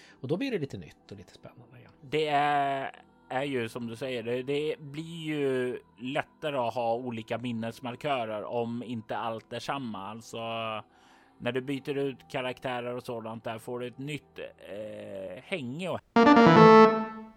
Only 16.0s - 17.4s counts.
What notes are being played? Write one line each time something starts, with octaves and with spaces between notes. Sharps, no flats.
A#3
D4
A#3
E3
A3